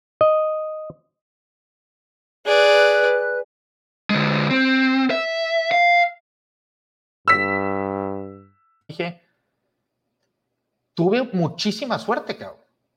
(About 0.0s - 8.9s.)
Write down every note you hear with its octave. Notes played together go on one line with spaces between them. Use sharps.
D#5
G#4 B4 D5 F#6
D3 G#3
C4
E5
F5
G2 E6 B6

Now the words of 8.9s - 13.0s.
dije, tuve muchísima suerte, cabrón,